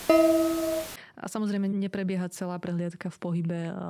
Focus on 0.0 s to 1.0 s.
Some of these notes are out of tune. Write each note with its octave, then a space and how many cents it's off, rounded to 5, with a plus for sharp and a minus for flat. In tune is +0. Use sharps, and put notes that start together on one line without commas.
E4 +0 D#5 +45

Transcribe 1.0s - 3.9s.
A samozrejme neprebieha celá prehliadka v pohybe